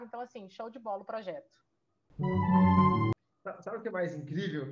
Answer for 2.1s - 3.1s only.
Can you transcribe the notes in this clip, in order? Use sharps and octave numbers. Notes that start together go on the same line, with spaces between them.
D3 F#3 B5
G2 B5
A5
F#3
C6
F#2
D3 F#3
A2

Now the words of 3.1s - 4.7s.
Sabe o que é mais incrível?